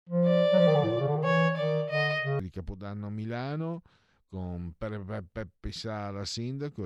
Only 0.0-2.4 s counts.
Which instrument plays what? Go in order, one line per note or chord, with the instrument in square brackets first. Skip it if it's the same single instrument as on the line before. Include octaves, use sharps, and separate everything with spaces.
[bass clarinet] F3
[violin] D5
[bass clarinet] F#3
F3
D#3
D3
A2
A#2
C#3
D3
D#3
[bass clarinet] E3 [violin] C#5
[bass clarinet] D#3 [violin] D5
[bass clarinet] D3 [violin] D#5
[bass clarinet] C#3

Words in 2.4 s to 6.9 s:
di Capodanno a Milano con Peppe Sala sindaco,